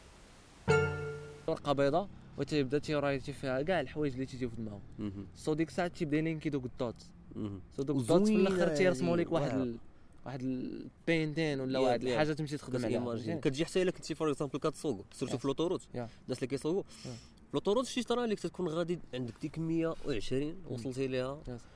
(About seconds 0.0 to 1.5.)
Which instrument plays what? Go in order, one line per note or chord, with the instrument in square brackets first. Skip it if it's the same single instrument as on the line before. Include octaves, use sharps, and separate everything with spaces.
[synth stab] F#2 D3 A4 F6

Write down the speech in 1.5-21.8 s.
ورقة بيضاء وتيبدا تي writeي فيها كاع الحوايج اللي تيجيو في دماغه. So ديك الساعة تيبدا ي linkي دوك ال dots مهم. So دوك ال dots في الآخر تيرسموا هذه. لك واحد. ال... واحد ال painting ولا واحد. الحاجة تمشي تخدم عليها؟ كتجي حتى إلا كنتي for example كتسوق surtout yes. في l'autoroute. الناس اللي كيسوقوا. l'autoroute شتي ترى لك تكون غادي عندك ديك 120 وصلتي ليها.